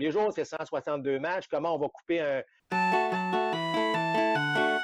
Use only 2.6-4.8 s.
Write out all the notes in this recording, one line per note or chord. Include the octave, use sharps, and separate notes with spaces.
F#3 A5
A3 F#4
F#3 A5
A3 F#4
E3 B5
A3 E4
E3 A5
A3 E4
D3 F#5
A3 D4 F#4